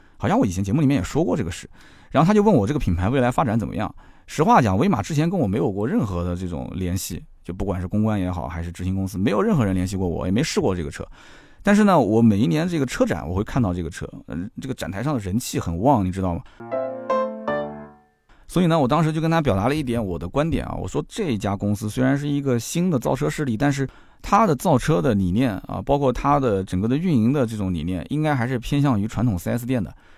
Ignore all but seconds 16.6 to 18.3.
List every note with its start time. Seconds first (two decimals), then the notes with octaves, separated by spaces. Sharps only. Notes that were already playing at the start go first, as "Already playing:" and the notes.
Already playing: A#2
16.72 C4 E5
17.09 A3 C5
17.48 D2 D5